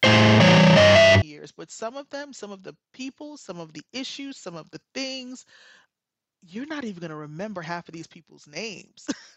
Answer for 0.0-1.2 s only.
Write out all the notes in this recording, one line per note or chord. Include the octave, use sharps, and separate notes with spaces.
A2 C5
E3 G3 C#5
G2 D#5
E5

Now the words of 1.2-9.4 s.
years, but some of them, some of the people, some of the issues, some of the things, you're not even going to remember half of these people's names,